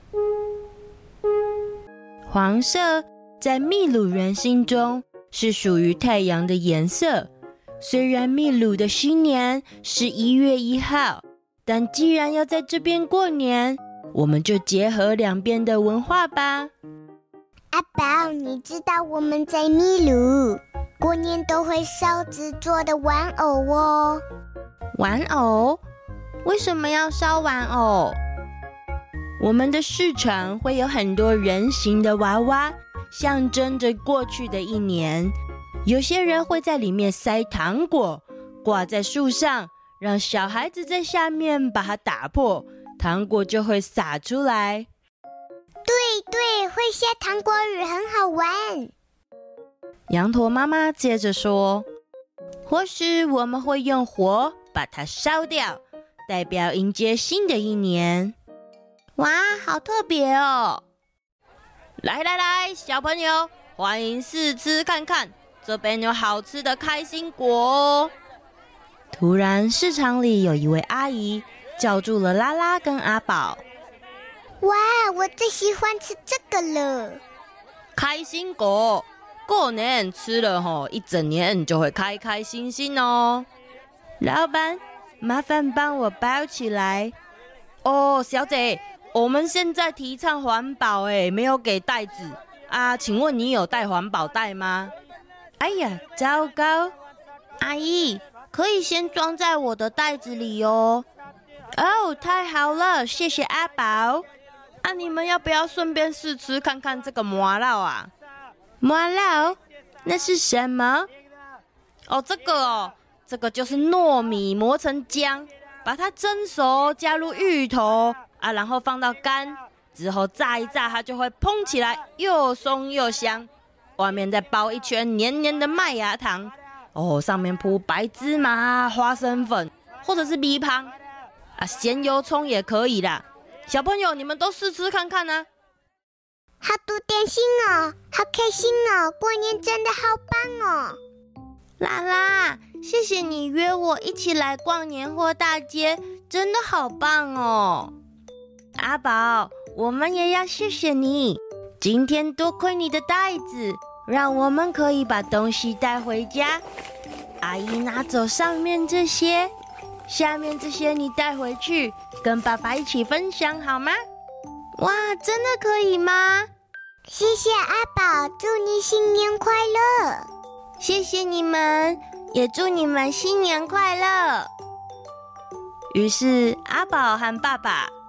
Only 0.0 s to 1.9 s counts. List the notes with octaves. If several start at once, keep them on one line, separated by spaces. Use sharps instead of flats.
G#4
G#4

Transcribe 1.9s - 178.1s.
黄色在秘鲁人心中是属于太阳的颜色。虽然秘鲁的新年是一月一号，但既然要在这边过年，我们就结合两边的文化吧。阿宝，你知道我们在秘鲁过年都会烧纸做的玩偶哦。玩偶？为什么要烧玩偶？我们的市场会有很多人形的娃娃，象征着过去的一年。有些人会在里面塞糖果，挂在树上，让小孩子在下面把它打破，糖果就会洒出来。对对，会下糖果雨很好玩。羊驼妈妈接着说：“或许我们会用火把它烧掉，代表迎接新的一年。”哇，好特别哦！来来来，小朋友，欢迎试吃看看。这边有好吃的开心果哦！突然，市场里有一位阿姨叫住了拉拉跟阿宝。哇，我最喜欢吃这个了！开心果，过年吃了吼，一整年就会开开心心哦。老板，麻烦帮我包起来。哦，小姐，我们现在提倡环保，哎，没有给袋子啊？请问你有带环保袋吗？哎呀，糟糕！阿姨，可以先装在我的袋子里哦。哦，太好了，谢谢阿宝。啊，你们要不要顺便试吃看看这个麻辣啊？麻辣？那是什么？哦，这个哦，这个就是糯米磨成浆，把它蒸熟，加入芋头啊，然后放到干之后炸一炸，它就会蓬起来，又松又香。外面再包一圈黏黏的麦芽糖，哦，上面铺白芝麻、花生粉，或者是米香啊，咸油葱也可以啦。小朋友，你们都试吃看看呢、啊。好多点心哦，好开心哦，过年真的好棒哦！拉拉，谢谢你约我一起来逛年货大街，真的好棒哦。阿宝，我们也要谢谢你，今天多亏你的袋子。让我们可以把东西带回家。阿姨拿走上面这些，下面这些你带回去，跟爸爸一起分享好吗？哇，真的可以吗？谢谢阿宝，祝你新年快乐！谢谢你们，也祝你们新年快乐。于是阿宝和爸爸，